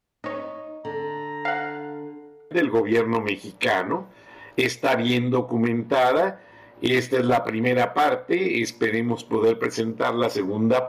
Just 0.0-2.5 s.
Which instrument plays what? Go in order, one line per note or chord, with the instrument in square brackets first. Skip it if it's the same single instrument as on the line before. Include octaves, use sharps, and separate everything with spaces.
[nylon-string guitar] D#4 [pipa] C#5 D#5
[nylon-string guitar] D3 [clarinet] A#5
[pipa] F5 F#5